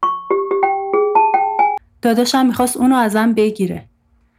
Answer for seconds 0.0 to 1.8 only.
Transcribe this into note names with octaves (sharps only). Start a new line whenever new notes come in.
C#6
G4
G4
G5
G#4
A5
G5
G#5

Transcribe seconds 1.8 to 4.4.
داداشم می‌خواست اونو ازم بگیره.